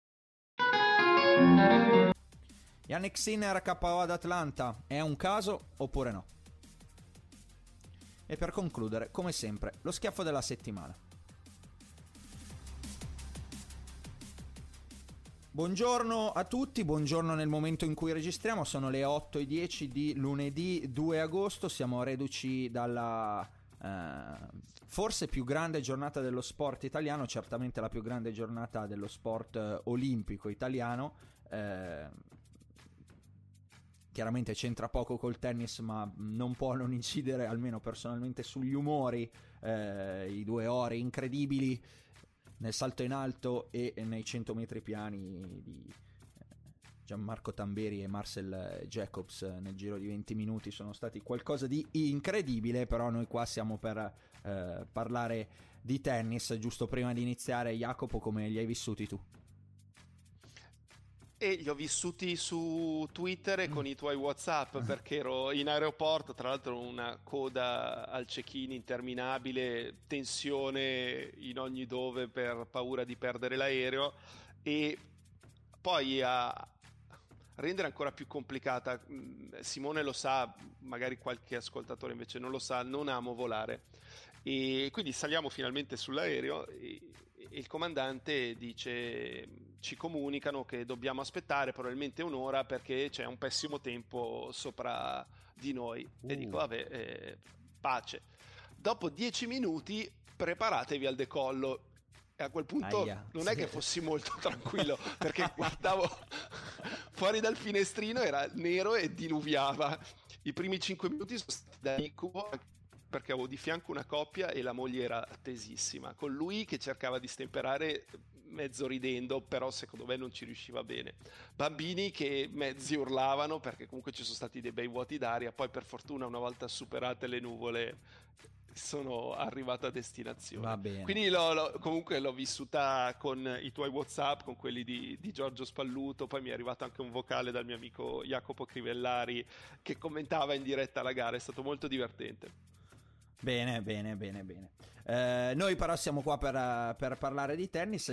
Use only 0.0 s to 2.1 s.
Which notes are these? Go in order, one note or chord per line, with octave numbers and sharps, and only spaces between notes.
B4
G#4
F4
C#5
F2
G3
A#3
F#3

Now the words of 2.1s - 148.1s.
Yannick Sinner KO ad Atlanta, è un caso oppure no? E per concludere, come sempre, lo schiaffo della settimana. Buongiorno a tutti, buongiorno nel momento in cui registriamo, sono le 8.10 di lunedì 2 agosto, siamo reduci dalla eh, forse più grande giornata dello sport italiano, certamente la più grande giornata dello sport eh, olimpico italiano. Eh, chiaramente c'entra poco col tennis, ma non può non incidere, almeno personalmente, sugli umori, eh, i due ore incredibili nel salto in alto e nei 100 metri piani di eh, Gianmarco Tamberi e Marcel Jacobs nel giro di 20 minuti sono stati qualcosa di incredibile, però noi qua siamo per eh, parlare di tennis, giusto prima di iniziare Jacopo come li hai vissuti tu? E li ho vissuti su Twitter e con i tuoi WhatsApp perché ero in aeroporto, tra l'altro una coda al check-in interminabile, tensione in ogni dove per paura di perdere l'aereo. E poi a rendere ancora più complicata, Simone lo sa, magari qualche ascoltatore invece non lo sa, non amo volare. E quindi saliamo finalmente sull'aereo e, e il comandante dice ci comunicano che dobbiamo aspettare probabilmente un'ora perché c'è un pessimo tempo sopra di noi. Uh. E dico, vabbè, eh, pace. Dopo dieci minuti preparatevi al decollo. E a quel punto Aia, non sì. è che fossi molto tranquillo perché guardavo fuori dal finestrino, era nero e diluviava. I primi cinque minuti sono stati da incubo perché avevo di fianco una coppia e la moglie era tesissima, con lui che cercava di stemperare mezzo ridendo, però secondo me non ci riusciva bene. Bambini che mezzi urlavano perché comunque ci sono stati dei bei vuoti d'aria, poi per fortuna una volta superate le nuvole sono arrivato a destinazione. Va bene. Quindi l'ho, l'ho, comunque l'ho vissuta con i tuoi WhatsApp, con quelli di, di, Giorgio Spalluto. Poi mi è arrivato anche un vocale dal mio amico Jacopo Crivellari che commentava in diretta la gara. È stato molto divertente. Bene, bene, bene, bene. Eh, noi però siamo qua per, per, parlare di tennis.